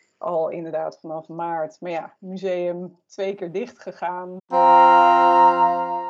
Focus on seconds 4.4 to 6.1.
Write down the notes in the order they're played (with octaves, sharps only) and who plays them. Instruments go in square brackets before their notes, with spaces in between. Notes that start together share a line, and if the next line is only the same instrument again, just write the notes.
[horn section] F3 C4 F5 A#5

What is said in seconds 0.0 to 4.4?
al inderdaad vanaf maart. Maar ja, museum twee keer dicht gegaan.